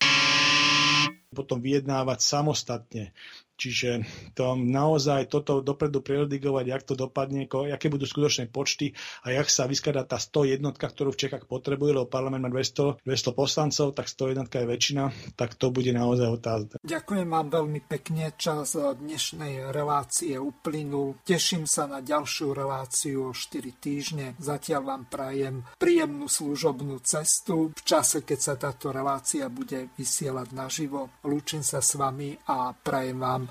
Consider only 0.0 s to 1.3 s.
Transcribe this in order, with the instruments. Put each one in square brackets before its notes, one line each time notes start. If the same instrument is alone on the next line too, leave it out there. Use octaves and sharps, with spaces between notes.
[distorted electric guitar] D3 C#4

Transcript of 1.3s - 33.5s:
potom vyjednávať vyjednávať samostatne. Čiže to naozaj toto dopredu preredigovať, jak to dopadne, aké budú skutočné počty a jak sa vyskladá tá 100 jednotka, ktorú v Čechách potrebuje, lebo parlament má 200, 200 poslancov, tak 100 jednotka je väčšina, tak to bude naozaj otázne. Ďakujem vám veľmi pekne, čas dnešnej relácie uplynul. Teším sa na ďalšiu reláciu o 4 týždne. Zatiaľ vám prajem príjemnú služobnú cestu v čase, keď sa táto relácia bude vysielať naživo. Lúčim sa s vami a prajem vám